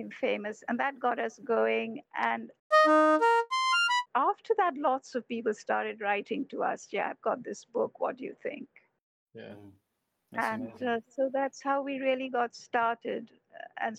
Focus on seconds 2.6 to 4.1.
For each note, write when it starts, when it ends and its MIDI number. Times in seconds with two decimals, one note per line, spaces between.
2.72 2.85 75
2.86 3.15 63
3.21 3.39 70
3.51 3.72 84
3.73 3.87 89
3.89 3.99 83